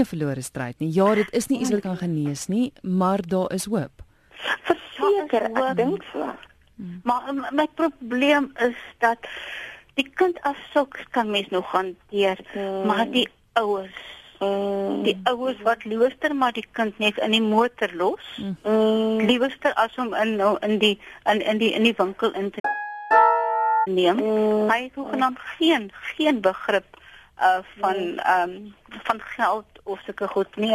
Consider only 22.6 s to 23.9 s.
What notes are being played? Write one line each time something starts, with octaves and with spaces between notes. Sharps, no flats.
G#5
A#4 E5 A5